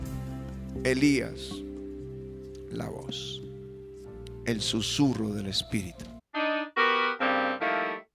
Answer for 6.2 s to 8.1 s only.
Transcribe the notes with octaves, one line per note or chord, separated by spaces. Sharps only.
D4 D#4
B3 F#4 G4 A#4
G2 C#3 G3 A#3 C4
F3 G3 A3 A#3 D#4 E4